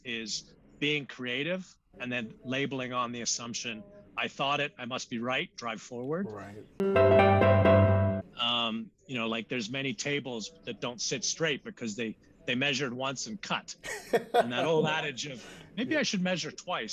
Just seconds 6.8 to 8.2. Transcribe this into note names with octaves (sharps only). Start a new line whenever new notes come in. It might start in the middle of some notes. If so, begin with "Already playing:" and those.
Already playing: G3
G2 C5 E5
E5
G2 D5 G5
G2 C5 E5
G2 C5 E5
G2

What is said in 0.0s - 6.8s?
is being creative and then labeling on the assumption I thought it, I must be right, drive forward. Right.